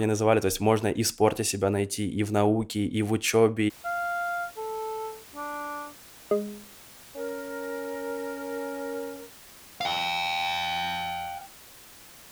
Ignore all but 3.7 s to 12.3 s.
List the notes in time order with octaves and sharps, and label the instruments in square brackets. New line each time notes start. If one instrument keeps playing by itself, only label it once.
[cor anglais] F5
A4
D4
[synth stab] G#3
[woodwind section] C#4 A#4
[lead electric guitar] F5 G5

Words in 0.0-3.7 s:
не называли. То есть можно и в спорте себя найти, и в науке, и в учебе,